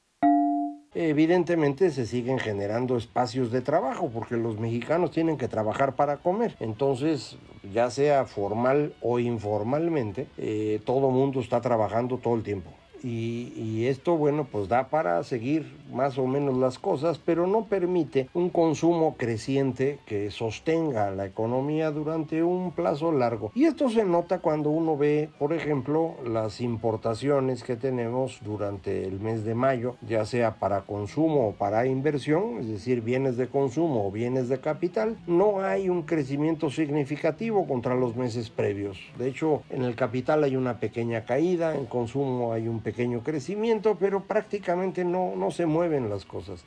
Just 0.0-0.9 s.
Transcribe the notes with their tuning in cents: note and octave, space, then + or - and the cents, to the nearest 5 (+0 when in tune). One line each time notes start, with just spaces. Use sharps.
D4 +0 F5 +0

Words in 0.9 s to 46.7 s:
Evidentemente se siguen generando espacios de trabajo porque los mexicanos tienen que trabajar para comer. Entonces ya sea formal o informalmente, eh, todo mundo está trabajando todo el tiempo y, esto, bueno, pues da para seguir más o menos las cosas, pero no permite un consumo creciente que sostenga la economía durante un plazo largo. Y esto se nota cuando uno ve, por ejemplo, las importaciones que tenemos durante el mes de mayo, ya sea para consumo o para inversión, es decir, bienes de consumo o bienes de capital, no hay un crecimiento significativo contra los meses previos. De hecho, en el capital hay una pequeña caída, en consumo hay un pequeño crecimiento, pero prácticamente no, no se mueven las cosas.